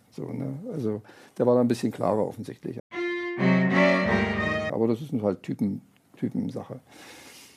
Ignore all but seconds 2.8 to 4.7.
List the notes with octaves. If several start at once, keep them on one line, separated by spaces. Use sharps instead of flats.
F4
C3 F#3 G#3 F#4
F#3 A#3 C#4 D5 E5
D2 G2 A#2 G#3 G4 A#4
D#3 D#5